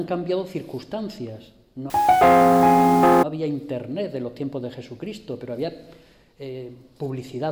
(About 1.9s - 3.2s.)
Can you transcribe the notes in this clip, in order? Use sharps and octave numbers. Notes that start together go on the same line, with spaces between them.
G#5
F#5
F3 C4 F4 G#4 F5
G#5
F3 C4 F4 G#4